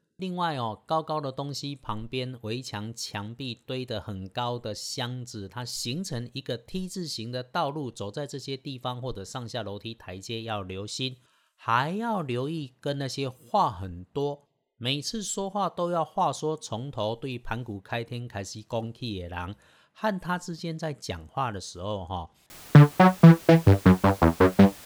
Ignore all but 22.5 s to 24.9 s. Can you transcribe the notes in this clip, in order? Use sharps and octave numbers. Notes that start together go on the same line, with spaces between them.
D3
F#3
E3
E3
G2
F#2
G2
E2
F#2
G2